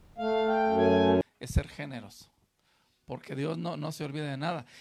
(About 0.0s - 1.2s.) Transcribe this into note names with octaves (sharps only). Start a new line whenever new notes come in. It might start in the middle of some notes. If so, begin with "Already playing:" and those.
A3 F5
G5
F#2
G#5